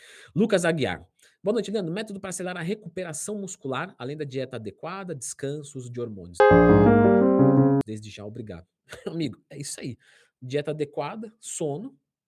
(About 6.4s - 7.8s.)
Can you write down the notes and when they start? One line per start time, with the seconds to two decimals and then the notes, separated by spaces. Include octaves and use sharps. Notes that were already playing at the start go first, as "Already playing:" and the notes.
Already playing: G#4 C5
6.50 A#1
6.69 G#2
6.86 A#3
7.04 G3
7.21 C4
7.39 C#3
7.57 C#3